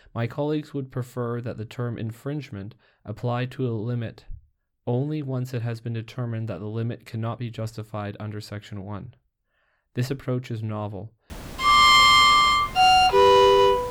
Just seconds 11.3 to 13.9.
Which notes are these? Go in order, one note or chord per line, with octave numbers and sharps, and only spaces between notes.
C6 D6
F#5 F6
G4 B4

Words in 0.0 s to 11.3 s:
my colleagues would prefer that the term infringement apply to a limit only once it has been determined that the limit cannot be justified under Section 1. This approach is novel,